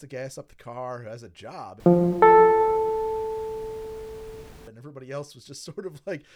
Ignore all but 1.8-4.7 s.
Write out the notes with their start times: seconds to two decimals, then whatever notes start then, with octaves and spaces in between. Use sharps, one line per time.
1.86 F3
2.22 A4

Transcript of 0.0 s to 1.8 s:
to gas up the car, who has a job,